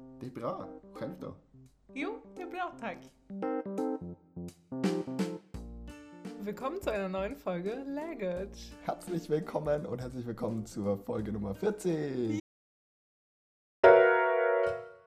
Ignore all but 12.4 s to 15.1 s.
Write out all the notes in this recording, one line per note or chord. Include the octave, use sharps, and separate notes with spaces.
F#4 A#4 B4 C#5 E5 F5